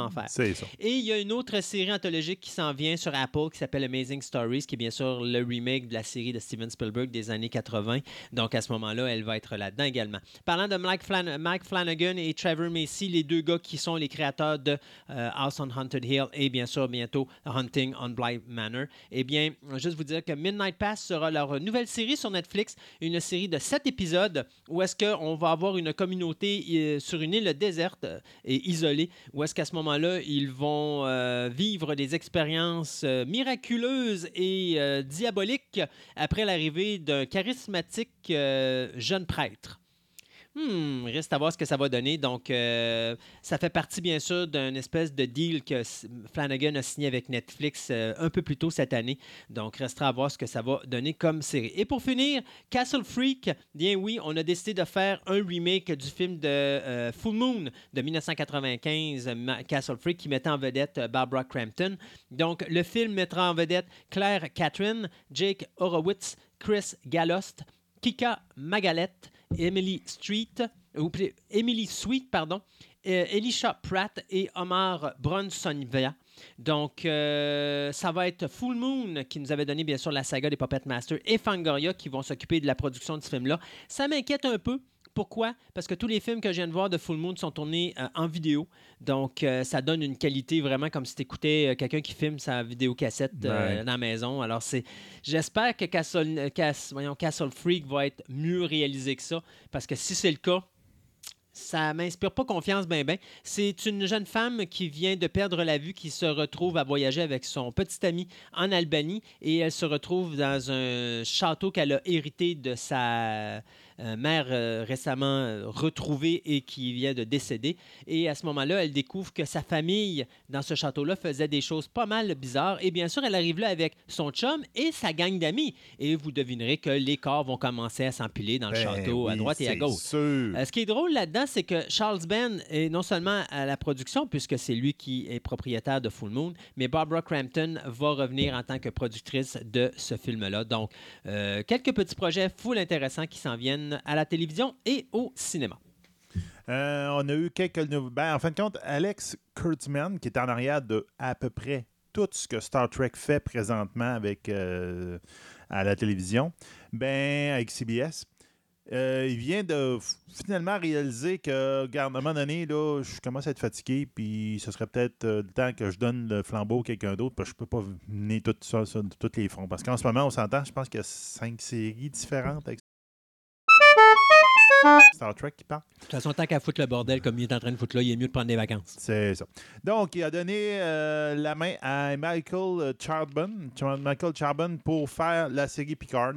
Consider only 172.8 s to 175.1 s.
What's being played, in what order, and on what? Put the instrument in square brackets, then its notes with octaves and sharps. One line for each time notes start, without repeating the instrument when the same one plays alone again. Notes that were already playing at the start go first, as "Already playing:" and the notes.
[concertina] E6
D5
A4
C#6
D#5
C6
A5
C#5
D4
G#5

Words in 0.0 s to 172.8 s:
à en faire. C'est ça. Et il y a une autre série anthologique qui s'en vient sur Apple qui s'appelle Amazing Stories, qui est bien sûr le remake de la série de Steven Spielberg des années 80. Donc à ce moment-là, elle va être là-dedans également. Parlant de Mike, Flanagan et Trevor Macy, les deux gars qui sont les créateurs de euh, House on Haunted Hill et bien sûr bientôt Hunting on Bly Manor, eh bien, juste vous dire que Midnight Pass sera leur nouvelle série sur Netflix, une série de sept épisodes où est-ce qu'on va avoir une communauté euh, sur une île déserte euh, et isolée, où est-ce qu'à ce, moment-là, ils vont euh, vivre des expériences miraculeuses et diaboliques après l'arrivée d'un charismatique jeune prêtre. Hmm, reste à voir ce que ça va donner. Donc, euh, ça fait partie, bien sûr, d'un espèce de deal que Flanagan a signé avec Netflix euh, un peu plus tôt cette année. Donc, restera à voir ce que ça va donner comme série. Et pour finir, Castle Freak, bien oui, on a décidé de faire un remake du film de euh, Full Moon de 1995, Castle Freak, qui mettait en vedette Barbara Crampton. Donc, le film mettra en vedette Claire Catherine, Jake Horowitz, Chris Galost, Kika Magalette, Emily Street, ou Emily Sweet, pardon, euh, Elisha Pratt et Omar Bronsonvia. Donc, euh, ça va être Full Moon qui nous avait donné bien sûr la saga des Puppet Masters et Fangoria qui vont s'occuper de la production de ce film-là. Ça m'inquiète un peu pourquoi? Parce que tous les films que je viens de voir de Full Moon sont tournés euh, en vidéo. Donc, euh, ça donne une qualité vraiment comme si tu écoutais euh, quelqu'un qui filme sa vidéocassette dans la maison. Alors, c'est j'espère que Castle, Castle Freak va être mieux réalisé que ça. Parce que si c'est le cas, ça m'inspire pas confiance ben ben. C'est une jeune femme qui vient de perdre la vue qui se retrouve à voyager avec son petit ami en Albanie et elle se retrouve dans un château qu'elle a hérité de sa mère euh, récemment euh, retrouvée et qui vient de décéder. Et à ce moment-là, elle découvre que sa famille dans ce château-là faisait des choses pas mal bizarres. Et bien sûr, elle arrive là avec son chum et sa gang d'amis. Et vous devinerez que les corps vont commencer à s'empiler dans le ben château à droite et à gauche. ce qui est drôle là-dedans, c'est que Charles Ben est non seulement à la production, puisque c'est lui qui est propriétaire de Full Moon, mais Barbara Crampton va revenir en tant que productrice de ce film-là. Donc, euh, quelques petits projets full intéressants qui s'en viennent à la télévision et au cinéma. Euh, on a eu quelques ben, en fin de compte, Alex Kurtzman, qui est en arrière de à peu près tout ce que Star Trek fait présentement avec euh, à la télévision, ben avec CBS, euh, il vient de finalement réaliser que, regarde, à un moment donné, là, je commence à être fatigué, puis ce serait peut-être euh, le temps que je donne le flambeau à quelqu'un d'autre, parce que je peux pas mener tout ça sur tous les fronts. Parce qu'en ce moment, on s'entend, je pense qu'il y a cinq séries différentes avec